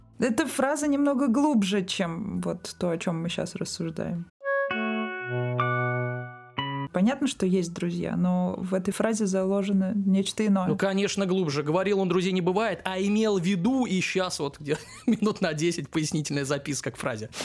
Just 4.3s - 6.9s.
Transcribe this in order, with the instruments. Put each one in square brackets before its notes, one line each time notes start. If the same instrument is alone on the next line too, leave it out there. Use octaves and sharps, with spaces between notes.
[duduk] C#5
[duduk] A3 [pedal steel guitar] F#4
[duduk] B2
[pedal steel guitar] F#5 D6
C#3 B5